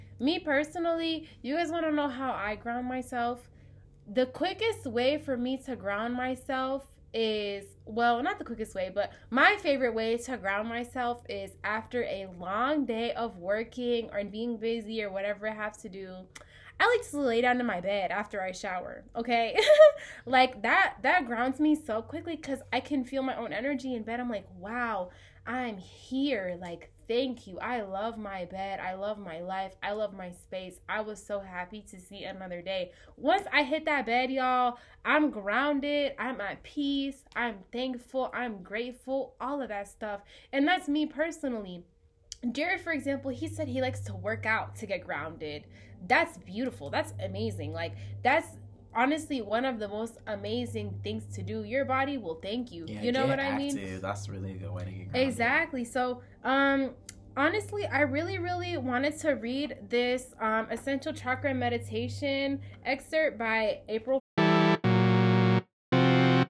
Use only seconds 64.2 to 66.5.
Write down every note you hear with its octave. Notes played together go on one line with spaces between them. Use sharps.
E3 G3 E4 A4
A#2 F#3
C3 F3 C4 F#4